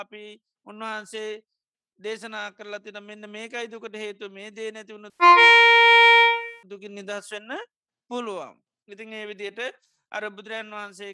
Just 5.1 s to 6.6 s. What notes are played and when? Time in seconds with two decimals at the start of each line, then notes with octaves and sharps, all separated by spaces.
5.22 F4
5.37 A#4